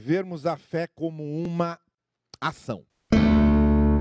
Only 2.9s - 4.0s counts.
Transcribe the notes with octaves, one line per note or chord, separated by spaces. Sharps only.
D2 A3